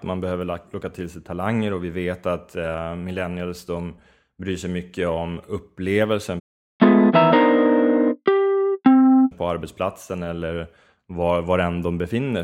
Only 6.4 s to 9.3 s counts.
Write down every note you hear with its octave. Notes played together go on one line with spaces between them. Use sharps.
G#3 A3 B3 F4 G#4
E2 D#3 E3 B4 E5 A#5
B3 D4 D#4 A#4 C5 A#5
G4
C4